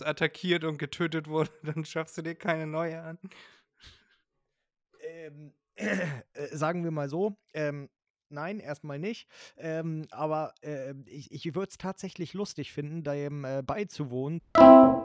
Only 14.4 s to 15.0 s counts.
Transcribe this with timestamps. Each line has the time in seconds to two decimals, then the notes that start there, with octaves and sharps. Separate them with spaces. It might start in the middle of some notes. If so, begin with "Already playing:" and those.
14.55 E5
14.58 E4
14.60 C4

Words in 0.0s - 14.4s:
attackiert und getötet wurde, dann schaffst du dir keine neue an. Ähm, äh, sagen wir mal so, ähm, nein, erstmal nicht. Ähm, aber äh, ich, ich würde es tatsächlich lustig finden, dem äh, beizuwohnen,